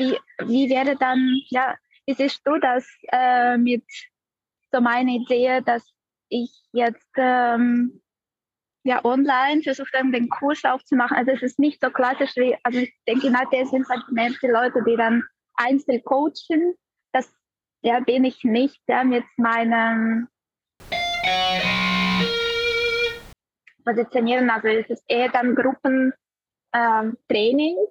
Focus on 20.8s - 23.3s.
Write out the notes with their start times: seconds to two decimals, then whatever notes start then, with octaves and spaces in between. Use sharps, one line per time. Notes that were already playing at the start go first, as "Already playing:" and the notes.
20.93 F5
21.24 C#5 F#5
21.60 F#3 D#5
22.20 A#4